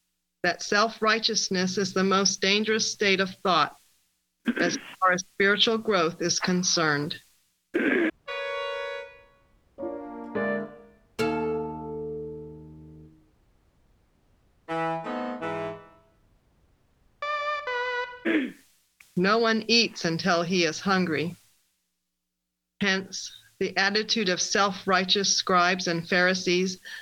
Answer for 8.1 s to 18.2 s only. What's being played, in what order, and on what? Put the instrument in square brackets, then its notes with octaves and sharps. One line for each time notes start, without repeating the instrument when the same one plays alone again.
[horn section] A#4 B4 C#5
[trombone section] A#3 D4 [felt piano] F4 C#5
[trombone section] D3 A#3 E4 [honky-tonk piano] G#3 [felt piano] A#4 [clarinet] D5
[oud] D#2 A4 F5
[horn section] E3
A3 B3 C4 D#4 A4 D#5
G#2 E3
[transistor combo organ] D5
B4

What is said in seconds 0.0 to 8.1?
that self righteousness is the most dangerous state of thought as far as spiritual growth is concerned.